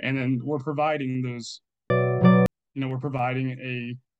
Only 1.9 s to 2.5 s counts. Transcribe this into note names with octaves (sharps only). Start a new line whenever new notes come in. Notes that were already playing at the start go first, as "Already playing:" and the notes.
Already playing: B2 F#3 D5 E5
B2 F#3 D5